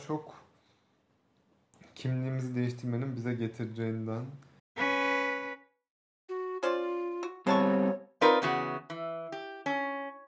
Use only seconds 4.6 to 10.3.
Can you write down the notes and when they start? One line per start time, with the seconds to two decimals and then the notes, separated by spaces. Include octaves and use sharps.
4.77 C#4 B4
6.29 F#4
6.63 C#4 F4 C5 D5
7.23 F#4
7.47 G3 G#3 B3 C4 C#5 A5 C#6
8.21 C4 D#4 F4 A#4 B4 D5
8.42 E2 C#3 B3 F#4
8.90 E3
9.32 G4
9.66 C#4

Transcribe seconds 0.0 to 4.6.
çok kimliğimizi değiştirmenin bize getireceğinden.